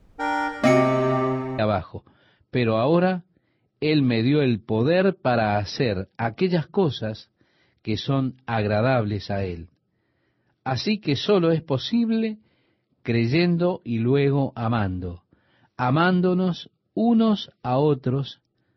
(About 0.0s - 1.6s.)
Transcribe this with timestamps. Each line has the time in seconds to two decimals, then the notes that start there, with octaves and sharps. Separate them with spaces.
0.19 D4 A#4 G5
0.64 C3 A#3 C4 F#4 G4 D#5 C#7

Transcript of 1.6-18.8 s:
abajo, pero ahora él me dio el poder para hacer aquellas cosas que son agradables a Él. Así que solo es posible creyendo y luego amando, amándonos unos a otros,